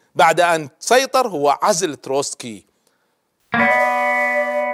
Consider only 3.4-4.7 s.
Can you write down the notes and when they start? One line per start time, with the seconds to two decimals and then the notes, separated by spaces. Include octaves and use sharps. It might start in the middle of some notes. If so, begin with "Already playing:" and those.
3.54 A#3
3.59 B3 D5
3.70 D#5
3.79 D5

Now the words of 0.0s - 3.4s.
بعد أن سيطر هو عزل تروسكي.